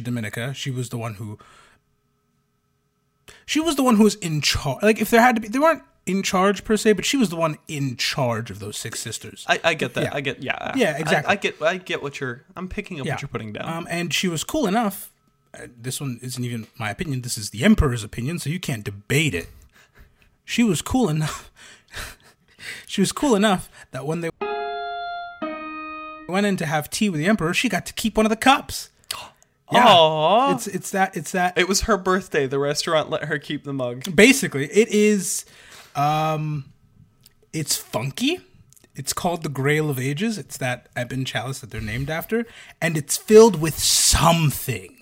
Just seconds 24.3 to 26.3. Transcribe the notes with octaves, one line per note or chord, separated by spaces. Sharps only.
G#4 F5
D#4 D#5